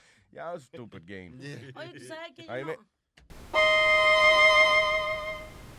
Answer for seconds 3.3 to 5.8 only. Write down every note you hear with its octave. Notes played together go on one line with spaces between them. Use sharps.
D#5 C6